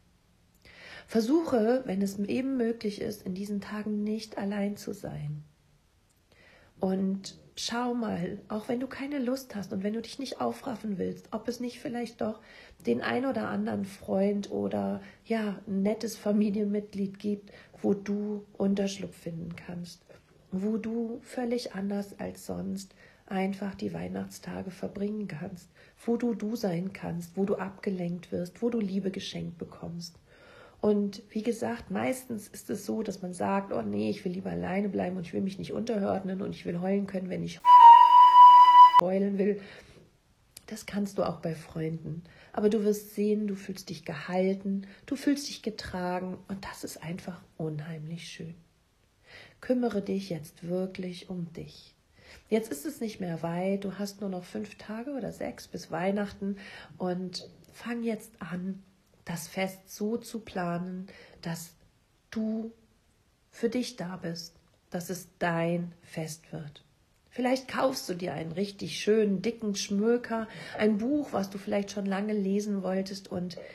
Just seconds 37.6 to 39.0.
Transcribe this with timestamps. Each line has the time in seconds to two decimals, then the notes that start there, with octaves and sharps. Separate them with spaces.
37.65 B5
37.79 A#5
37.93 B5